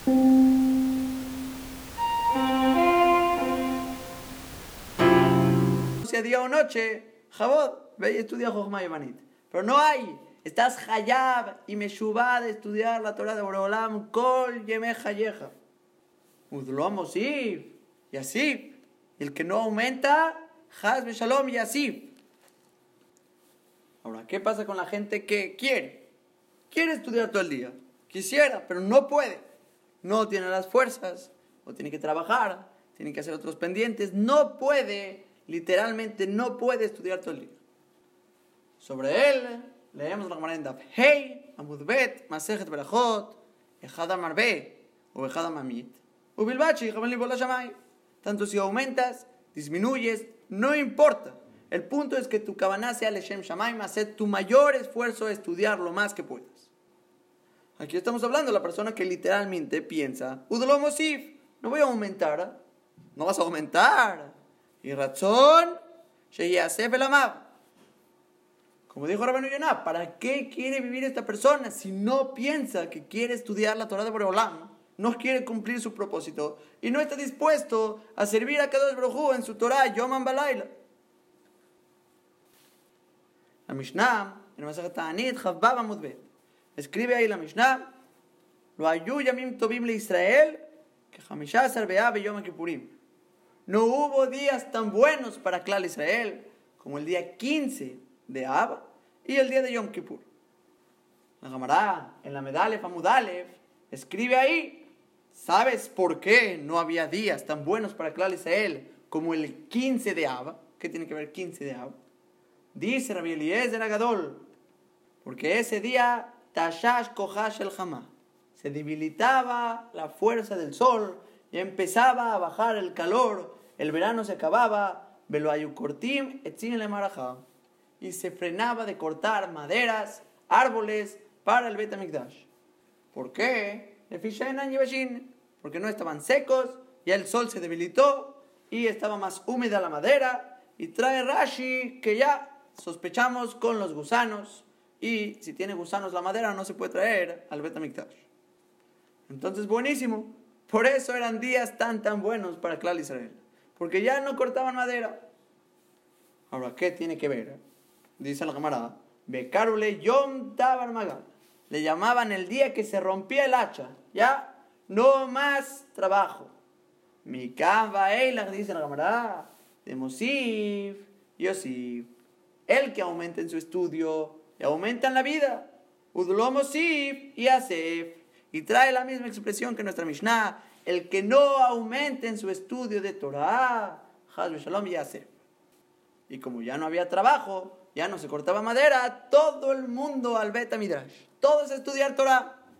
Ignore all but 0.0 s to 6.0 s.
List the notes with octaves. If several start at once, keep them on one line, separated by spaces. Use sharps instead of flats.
C4
A#5
C4
F4
C4
F#2 C3 C4 E4 F4